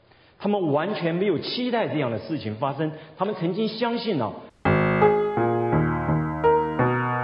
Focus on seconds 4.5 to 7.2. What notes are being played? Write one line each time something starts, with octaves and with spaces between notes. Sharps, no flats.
G#1
G#4
A#2
D#2
D#2
A#4
B2